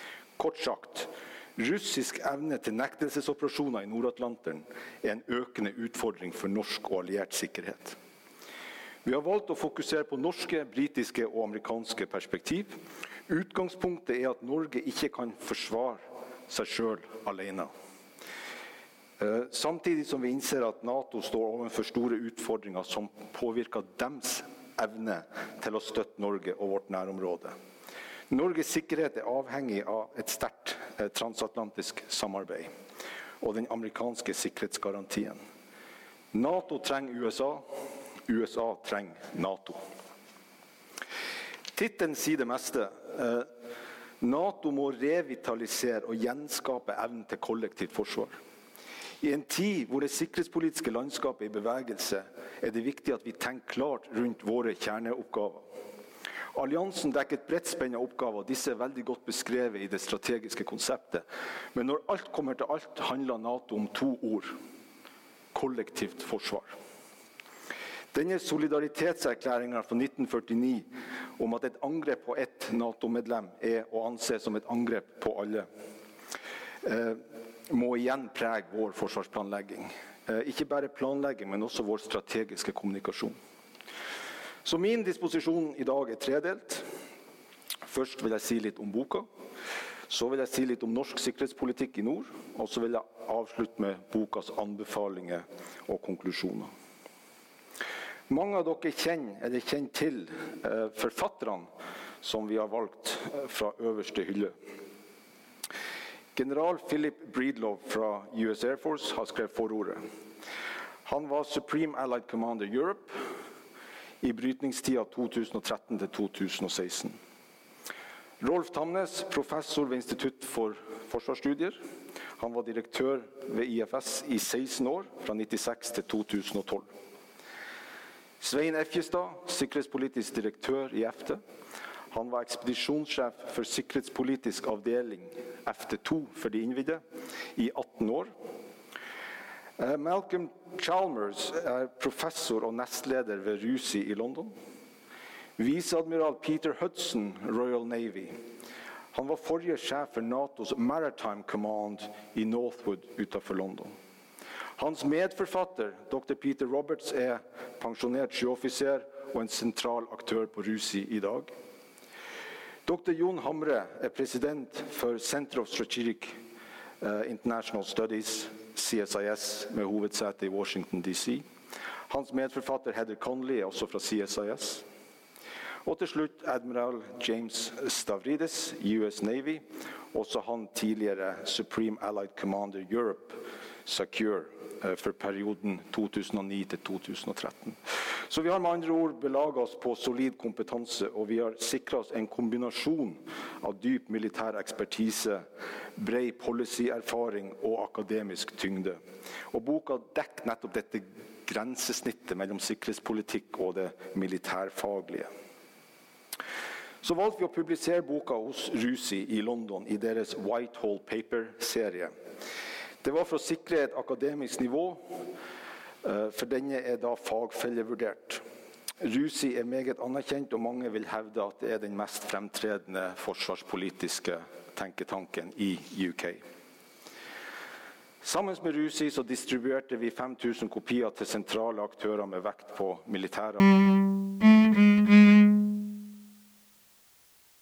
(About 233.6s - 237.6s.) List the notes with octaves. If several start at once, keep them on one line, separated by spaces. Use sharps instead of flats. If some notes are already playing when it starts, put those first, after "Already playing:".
Already playing: G3
A3
G#3
G#3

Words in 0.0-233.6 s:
Kort sagt, russisk evne til nektelsesoperasjoner i Nord-Atlanteren er en økende utfordring for norsk og alliert sikkerhet. Vi har valgt å fokusere på norske, britiske og amerikanske perspektiv. Utgangspunktet er at Norge ikke kan forsvare seg sjøl alene. Eh, samtidig som vi innser at Nato står overfor store utfordringer som påvirker deres evne til å støtte Norge og vårt nærområde. Norges sikkerhet er avhengig av et sterkt eh, transatlantisk samarbeid og den amerikanske sikkerhetsgarantien. Nato trenger USA, USA trenger Nato. Tittelen sier det meste. Eh, Nato må revitalisere og gjenskape evnen til kollektivt forsvar. I en tid hvor det sikkerhetspolitiske landskapet er i bevegelse, er det viktig at vi tenker klart rundt våre kjerneoppgaver. Alliansen dekker et bredt spenn av oppgaver, og disse er veldig godt beskrevet i det strategiske konseptet. Men når alt kommer til alt, handler Nato om to ord kollektivt forsvar. Denne solidaritetserklæringa fra 1949 om at et angrep på ett Nato-medlem er å anse som et angrep på alle, eh, må igjen prege vår forsvarsplanlegging. Eh, ikke bare planlegging, men også vår strategiske kommunikasjon. Så min disposisjon i dag er tredelt. Først vil jeg si litt om boka. Så vil jeg si litt om norsk sikkerhetspolitikk i nord. Og så vil jeg avslutte med bokas anbefalinger og konklusjoner. Mange av dere kjenner eller kjenner til eh, forfatterne som vi har valgt eh, fra øverste hylle. General Philip Breedlove fra US Air Force har skrevet forordet. Han var Supreme Allied Commander Europe i brytningstida 2013 til 2016. Rolf Tamnes, professor ved Institutt for forsvarsstudier. Han var direktør ved IFS i 16 år, fra 96 til 2012. Svein Effjestad, sikkerhetspolitisk direktør i EFTE. Han var ekspedisjonssjef for sikkerhetspolitisk avdeling FT2 for de innvidde i 18 år. Eh, Malcolm Chalmers er professor og nestleder ved RUSI i London. Viseadmiral Peter Hudson, Royal Navy. Han var forrige sjef for Natos Maritime Command i Northwood utenfor London. Hans medforfatter, dr. Peter Roberts, er pensjonert sjøoffiser og en sentral aktør på RUSI i dag. Dr. Jon Hamre er president for Center of Strategic eh, International Studies, CSIS, med hovedsete i Washington DC. Hans medforfatter Heather Conley er også fra CSIS. Og til slutt admiral James Stavridis, US Navy. Også han tidligere Supreme Allied Commander Europe Secure eh, for perioden 2009 til 2013. Så vi har med andre ord belaga oss på solid kompetanse, og vi har sikra oss en kombinasjon av dyp militær ekspertise, bred policyerfaring og akademisk tyngde. Og boka dekker nettopp dette grensesnittet mellom sikkerhetspolitikk og det militærfaglige. Så valgte vi å publisere boka hos Rusi i London i deres Whitehall Paper-serie. Det var for å sikre et akademisk nivå, for denne er da fagfellevurdert. Rusi er meget anerkjent, og mange vil hevde at det er den mest fremtredende forsvarspolitiske tenketanken i UK. Sammen med Rusi så distribuerte vi 5000 kopier til sentrale aktører med vekt på militære